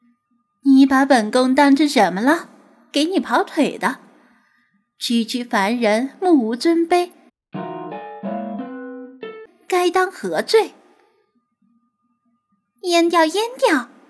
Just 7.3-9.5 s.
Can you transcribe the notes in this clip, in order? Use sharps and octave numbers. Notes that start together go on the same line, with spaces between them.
E3 D#4 F4 F#4 A#4
A4 D5 G#5
G#3 A#3 E4 C#5 D5 F5
C4 B4
A4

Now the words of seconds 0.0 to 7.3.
：“你把本宫当成什么了？给你跑腿的？区区凡人，目无尊卑，